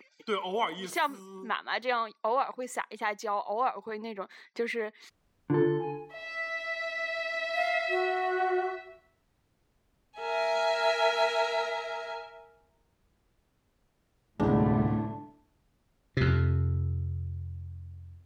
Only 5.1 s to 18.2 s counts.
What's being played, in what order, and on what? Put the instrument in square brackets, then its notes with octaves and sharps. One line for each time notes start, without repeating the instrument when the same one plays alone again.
[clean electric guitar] D3 A4 [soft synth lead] F4
[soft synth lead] G#5
[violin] E5
[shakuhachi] F5
F#4
[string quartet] A#4 E5 G#5
[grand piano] D1 G1 C2 [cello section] A2 A3 [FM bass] G#3 [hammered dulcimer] D4 E4
[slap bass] F2 C3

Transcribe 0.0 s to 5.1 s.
对，偶尔一像妈妈这样，偶尔会撒一下娇，偶尔会那种就是